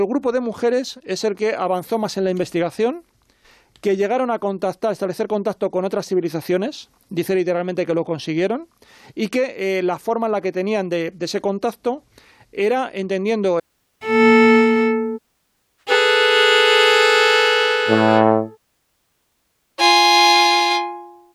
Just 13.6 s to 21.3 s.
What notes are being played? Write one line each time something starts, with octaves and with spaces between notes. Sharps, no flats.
A#3 A4
G#4 A4 B4
A2
F4 G#5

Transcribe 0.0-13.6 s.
grupo de mujeres es el que avanzó más en la investigación, que llegaron a contactar, establecer contacto con otras civilizaciones, dice literalmente que lo consiguieron, y que eh, la forma en la que tenían de, de ese contacto era entendiendo